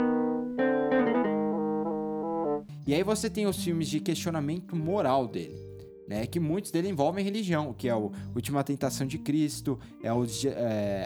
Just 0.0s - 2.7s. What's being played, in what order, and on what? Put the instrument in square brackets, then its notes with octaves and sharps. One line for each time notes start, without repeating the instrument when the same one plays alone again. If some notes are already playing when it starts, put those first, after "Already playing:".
Already playing: [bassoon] D#3 [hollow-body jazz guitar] B3
[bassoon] D3 [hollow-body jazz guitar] C4
[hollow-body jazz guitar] C4
B3
A#3
[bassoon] E3 [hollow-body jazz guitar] B3
[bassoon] D#3 [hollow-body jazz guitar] G#3
[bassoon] E3
D#3
E3
D#3
E3
D3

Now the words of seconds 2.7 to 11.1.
E aí você tem os filmes de questionamento moral dele né? Que muitos dele envolvem religião, que é o Última Tentação de Cristo, é o é,